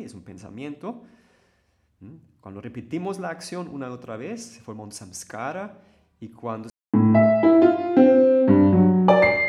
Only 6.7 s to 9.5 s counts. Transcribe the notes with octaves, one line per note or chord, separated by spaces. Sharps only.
A2
E5
E4
F4
C4
G2
F#3
D5
C7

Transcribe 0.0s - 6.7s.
es un pensamiento. Cuando repetimos la acción una y otra vez, se forma un samskara. Y cuando